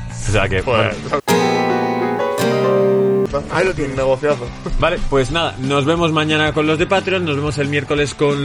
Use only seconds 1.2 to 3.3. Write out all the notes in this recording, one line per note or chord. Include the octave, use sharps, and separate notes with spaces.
A#2 F3 G#3 B3 G#4 A#4
G4 A4
G4
F#4
G4
F#4 G#4
B4 C#5
D2 C3 D#3 G3 A#3 D5
D#5
C5 D5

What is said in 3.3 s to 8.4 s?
Ahí lo tienes. Un negociazo. Vale, pues nada, nos vemos mañana con los de Patreon, nos vemos el miércoles con